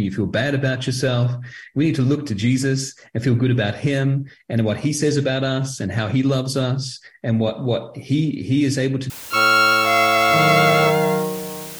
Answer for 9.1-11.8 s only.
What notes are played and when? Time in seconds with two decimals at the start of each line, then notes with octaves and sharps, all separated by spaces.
9.33 A2 C#6 E6 F6
9.88 F5
10.32 D#3 F#3